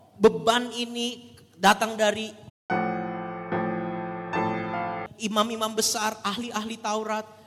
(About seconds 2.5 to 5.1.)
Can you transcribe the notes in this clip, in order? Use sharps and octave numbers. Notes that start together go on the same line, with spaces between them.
A1 A2 F3 F#5
A1 A2 F3
A1 A2 F3 A5
F5